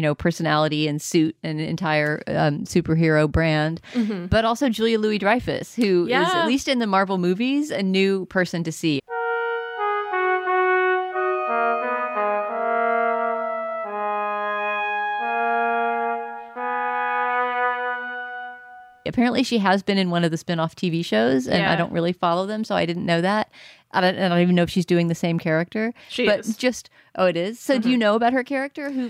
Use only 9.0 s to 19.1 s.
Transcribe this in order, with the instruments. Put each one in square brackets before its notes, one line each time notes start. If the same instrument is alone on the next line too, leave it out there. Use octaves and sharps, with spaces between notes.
[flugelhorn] A#4 [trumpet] F#5
[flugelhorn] G#4
F#4
F#4
[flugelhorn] F#4 [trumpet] D#5
[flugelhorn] A#3
B3
G#3
[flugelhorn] A#3 [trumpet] E5
[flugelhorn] G#3 [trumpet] G#5
[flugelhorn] A#3
[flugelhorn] B3 [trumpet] G#5
[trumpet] G#5
F#5